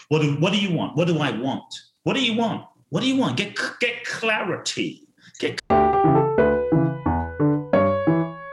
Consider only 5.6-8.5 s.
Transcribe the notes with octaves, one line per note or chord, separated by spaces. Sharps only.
D2 G4
G4
C#3 E3
A4
D2 B4
C#3 E3
E2
D3
G2 C#5
E3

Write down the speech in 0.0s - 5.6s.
what do what do you want? What do I want? What do you want? What do you want? Get get clarity. Get